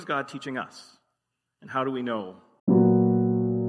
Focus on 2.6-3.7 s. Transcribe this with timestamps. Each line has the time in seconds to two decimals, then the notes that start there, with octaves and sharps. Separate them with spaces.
2.67 A#2 F#3 B3 F#4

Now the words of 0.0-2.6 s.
is God teaching us? And how do we know